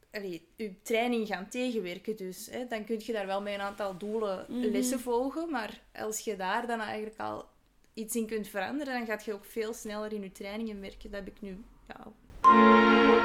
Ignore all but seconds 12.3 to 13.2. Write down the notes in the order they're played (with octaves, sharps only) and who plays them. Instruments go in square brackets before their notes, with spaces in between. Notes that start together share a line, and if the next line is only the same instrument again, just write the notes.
[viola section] A3 C#4 F4 A#4 [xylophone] C6